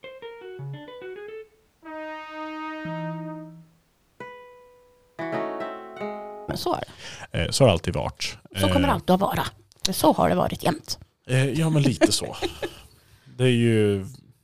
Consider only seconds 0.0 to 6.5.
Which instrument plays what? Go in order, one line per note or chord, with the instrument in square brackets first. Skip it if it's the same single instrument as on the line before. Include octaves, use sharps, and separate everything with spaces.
[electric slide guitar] C5
A#4
F#4
C#3
D4
B4
F#4
G#4
A4
[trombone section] D#4
[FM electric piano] E3
[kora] B4
E3 F#4
A3 C#4 D#4 F#4
C4 E5
G#3 F#5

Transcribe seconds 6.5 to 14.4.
men så är det. Eh, Så har det alltid varit. Så kommer det Eh, alltid att vara. Så har det varit jämt. Eh, ja men lite så. Det är ju,